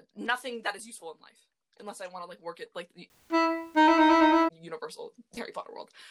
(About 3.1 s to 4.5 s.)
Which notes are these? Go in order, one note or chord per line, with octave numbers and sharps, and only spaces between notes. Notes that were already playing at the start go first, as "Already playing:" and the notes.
E4
D#4
E4
D#4
E4
D#4
E4